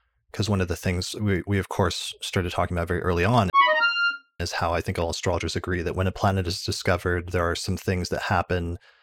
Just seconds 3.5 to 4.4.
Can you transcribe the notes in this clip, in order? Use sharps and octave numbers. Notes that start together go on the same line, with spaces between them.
C#6
B5
D#5
A#5
F6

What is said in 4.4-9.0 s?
is how I think all astrologers agree that when a planet is discovered, there are some things that happen